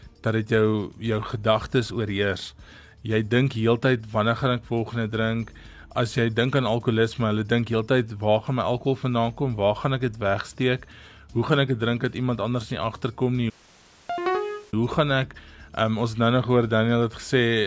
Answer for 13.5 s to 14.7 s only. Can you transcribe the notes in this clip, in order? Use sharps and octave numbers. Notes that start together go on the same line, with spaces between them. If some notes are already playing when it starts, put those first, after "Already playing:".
F5
F4
F#4
G#4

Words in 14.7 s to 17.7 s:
Hoe gaan ek um, ons nou nog hoor Daniel het gesê